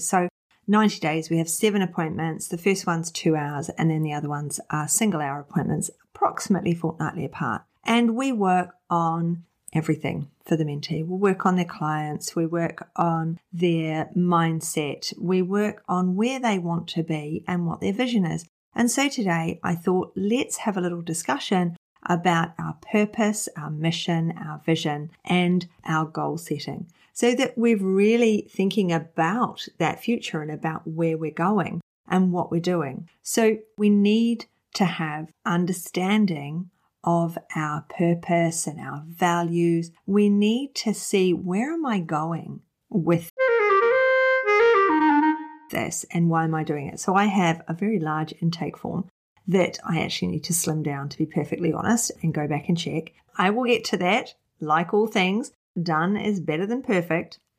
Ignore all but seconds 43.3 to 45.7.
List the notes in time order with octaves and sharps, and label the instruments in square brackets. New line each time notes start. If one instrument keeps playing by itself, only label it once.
[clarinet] C5
A#4
G#4
G4
A#4
C5
G#4
A#4
G4
D#4
D#4
D4
D#4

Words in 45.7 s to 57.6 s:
this and why am I doing it? So I have a very large intake form that I actually need to slim down to be perfectly honest and go back and check. I will get to that. Like all things, done is better than perfect.